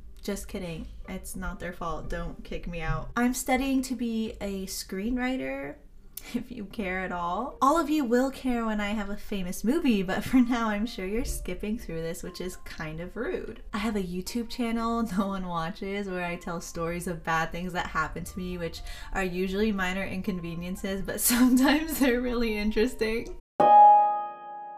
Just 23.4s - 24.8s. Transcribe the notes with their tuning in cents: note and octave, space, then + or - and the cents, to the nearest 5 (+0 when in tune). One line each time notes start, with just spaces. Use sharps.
D#5 +0 G#5 +0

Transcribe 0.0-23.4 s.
Just kidding. It's not their fault. Don't kick me out. I'm studying to be a screenwriter if you care at all. All of you will care when I have a famous movie, but for now, I'm sure you're skipping through this, which is kind of rude. I have a YouTube channel no one watches where I tell stories of bad things that happen to me, which are usually minor inconveniences, but sometimes they're really interesting.